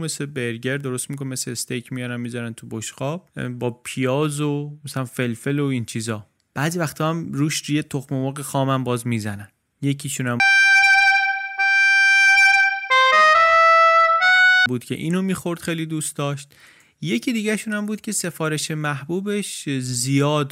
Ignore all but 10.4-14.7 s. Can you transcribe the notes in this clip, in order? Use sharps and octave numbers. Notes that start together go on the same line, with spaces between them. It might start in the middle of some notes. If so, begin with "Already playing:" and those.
Already playing: G5
G5
C5
D#5
E5
F#5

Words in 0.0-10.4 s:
مثل برگر درست می‌کنه مثل استیک میارن می‌ذارن تو بشقاب با پیاز و مثلا فلفل و این چیزا. بعضی وقتا هم روش یه تخم مرغ خام هم باز می‌زنن. یکیشون هم